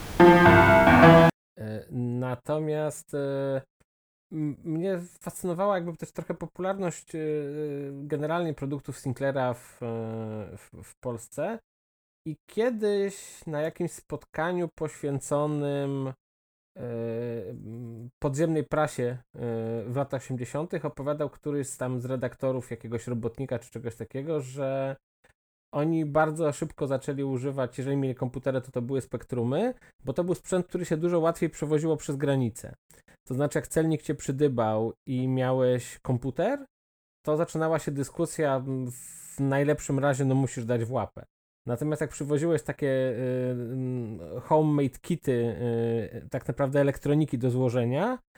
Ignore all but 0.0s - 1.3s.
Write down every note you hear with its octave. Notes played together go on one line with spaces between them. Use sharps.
F3
C2
E2
E3